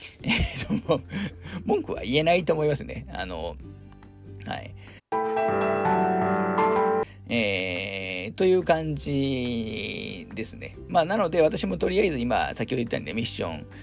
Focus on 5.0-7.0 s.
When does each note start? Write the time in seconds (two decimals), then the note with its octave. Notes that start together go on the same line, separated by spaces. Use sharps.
5.12 A3 G5 B5
5.36 E5 G5
5.48 G2
5.61 E5 G5
5.85 F#3 F#5 A5
6.21 G2
6.58 A3 A5 C6
6.76 G5 B5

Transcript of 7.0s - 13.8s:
えー、という感じですね。まあ、なので私もとりあえず今、先ほど言ったんでミッション、